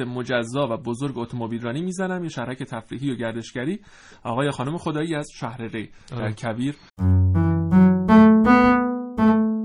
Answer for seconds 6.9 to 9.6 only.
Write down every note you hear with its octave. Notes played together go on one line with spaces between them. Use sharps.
F#2
E3
F#3
A3
B3
A3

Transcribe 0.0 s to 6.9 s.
مجزا و بزرگ اتومبیل رانی می‌زنم یه شهرک تفریحی و گردشگری. آقای خانم خدایی از شهر ری در آره. کویر.